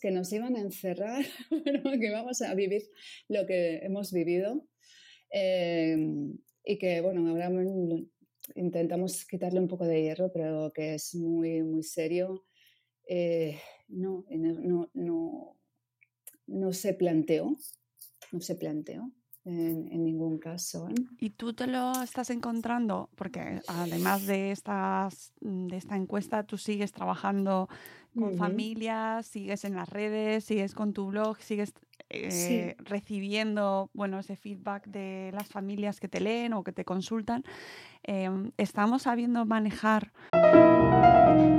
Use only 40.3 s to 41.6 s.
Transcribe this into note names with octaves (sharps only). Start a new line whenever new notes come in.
F3 E5
D#5
A#2 E4 E5
C2
F#5
C2 F5
E5
F3 D#4 D#5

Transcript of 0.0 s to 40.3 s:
que nos iban a encerrar, que íbamos a vivir lo que hemos vivido eh, y que, bueno, ahora intentamos quitarle un poco de hierro, pero que es muy, muy serio. Eh, no, no, no, no se planteó, no se planteó en, en, ningún caso. ¿eh? ¿Y tú te lo estás encontrando? Porque además de, estas, de esta encuesta, tú sigues trabajando con uh -huh. familias, sigues en las redes, sigues con tu blog, sigues eh, sí. recibiendo bueno, ese feedback de las familias que te leen o que te consultan. Eh, ¿Estamos sabiendo manejar